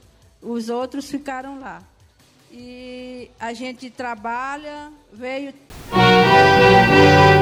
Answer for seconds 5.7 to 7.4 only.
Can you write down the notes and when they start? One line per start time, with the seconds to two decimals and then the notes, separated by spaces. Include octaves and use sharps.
5.93 B1 B2 F#3 F#4 A#4
6.27 F#2 C#3 E3 G4 B4
6.60 A#1 A#2 F#3 G4 B4
6.92 F#2 D3 F#3 G4 B4